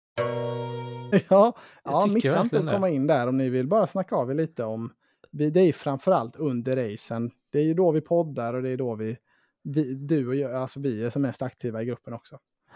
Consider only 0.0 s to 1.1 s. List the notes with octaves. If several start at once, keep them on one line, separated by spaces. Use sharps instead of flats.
B2 A#4 D5 C#6